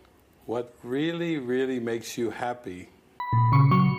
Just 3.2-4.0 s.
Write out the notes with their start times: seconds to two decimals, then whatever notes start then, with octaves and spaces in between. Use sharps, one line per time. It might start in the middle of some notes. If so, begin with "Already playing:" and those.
Already playing: B5
3.33 A#2
3.52 C#3 C#6
3.71 F#3 C#6